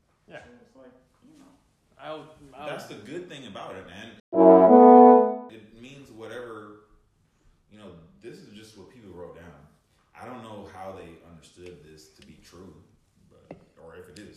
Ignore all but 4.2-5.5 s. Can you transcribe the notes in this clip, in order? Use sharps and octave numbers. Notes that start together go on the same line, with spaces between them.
F#2 E4
A3 B3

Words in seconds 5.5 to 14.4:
It means whatever, you know, this is just what people wrote down. I don't know how they understood this to be true, but or if it is.